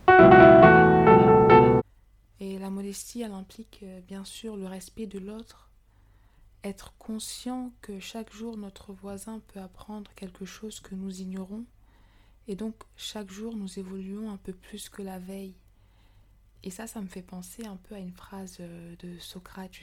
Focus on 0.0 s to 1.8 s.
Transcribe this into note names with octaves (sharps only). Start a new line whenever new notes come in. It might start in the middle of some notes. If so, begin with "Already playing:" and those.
F#4
C#2 B2 F#3 E4
F#4
E4
E2 E3 A3 F#4
C#2 B2 F#3 A4
A4
C#2 B2 F#3 B3 A4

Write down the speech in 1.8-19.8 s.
Et la modestie, elle implique euh, bien sûr le respect de l'autre, être conscient que chaque jour notre voisin peut apprendre quelque chose que nous ignorons, et donc chaque jour nous évoluons un peu plus que la veille. Et ça, ça me fait penser un peu à une phrase euh, de Socrate, je